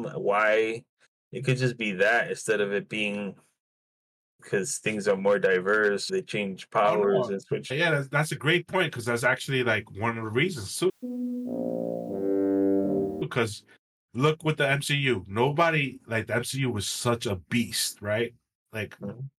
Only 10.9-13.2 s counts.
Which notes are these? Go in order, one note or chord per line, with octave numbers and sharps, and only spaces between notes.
B3
A#1
G2
D#2